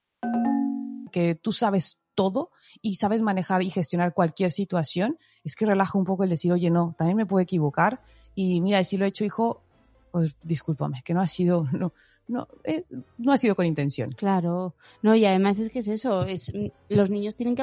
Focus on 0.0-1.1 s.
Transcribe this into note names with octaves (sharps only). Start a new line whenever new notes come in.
A#3
A#3
C#4